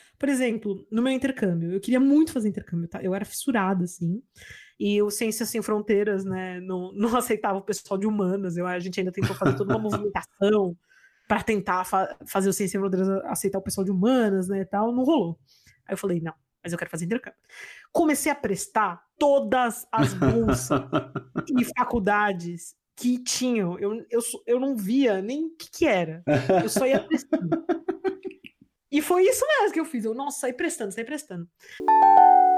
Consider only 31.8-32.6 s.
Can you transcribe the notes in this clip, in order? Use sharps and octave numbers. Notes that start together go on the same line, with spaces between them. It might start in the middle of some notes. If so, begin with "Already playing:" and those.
Already playing: D4 F#4 A4
A5
G5
F#5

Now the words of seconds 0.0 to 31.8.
Por exemplo, no meu intercâmbio, eu queria muito fazer intercâmbio, tá? Eu era fissurada, assim. E o Ciências Sem Fronteiras, né, não, não aceitava o pessoal de humanas. Eu, a gente ainda tentou fazer toda uma movimentação para tentar fa fazer o Ciências Sem Fronteiras aceitar o pessoal de humanas, né, e tal. Não rolou. Aí eu falei, não, mas eu quero fazer intercâmbio. Comecei a prestar todas as bolsas e faculdades que tinham. Eu, eu, eu não via nem o que, que era. Eu só ia prestando. E foi isso mesmo que eu fiz. Eu, nossa, saí prestando, saí prestando.